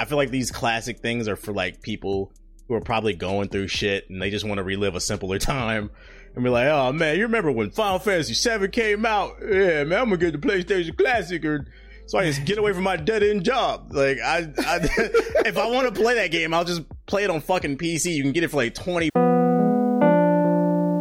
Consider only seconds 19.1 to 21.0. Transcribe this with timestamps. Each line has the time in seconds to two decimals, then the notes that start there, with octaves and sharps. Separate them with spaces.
19.15 F3 B3
19.59 G#3
20.01 F3 D4
20.44 F3